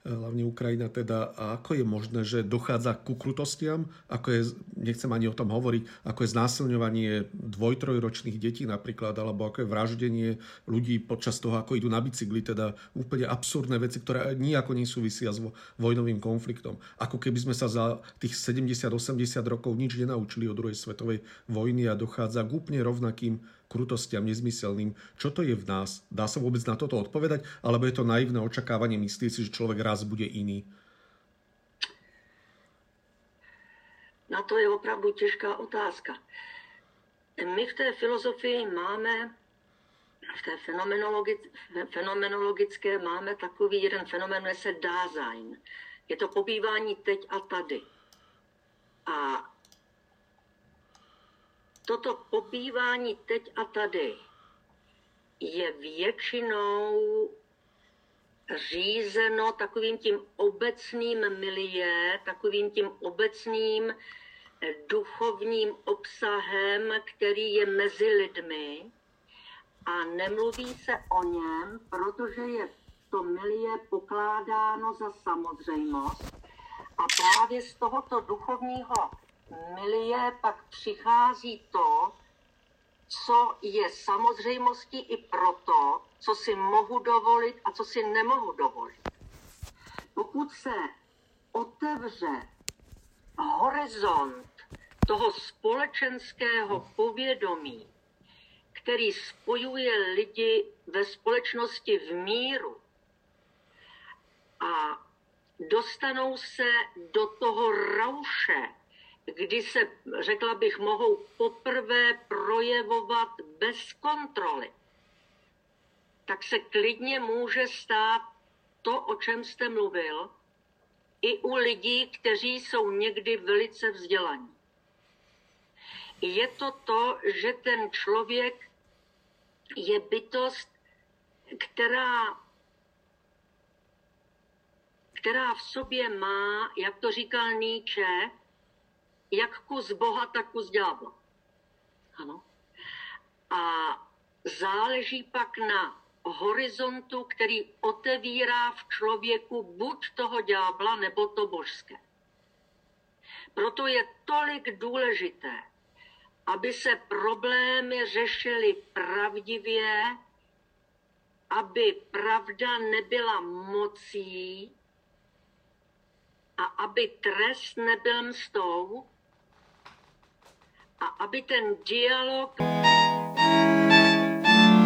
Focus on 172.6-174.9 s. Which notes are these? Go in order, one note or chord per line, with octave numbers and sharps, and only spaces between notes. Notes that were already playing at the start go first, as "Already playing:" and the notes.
Already playing: E3 G#3 B3
A#5
E3 G#3 C#4 E4 A#5
A5
F#3 A3 D4 F4 A5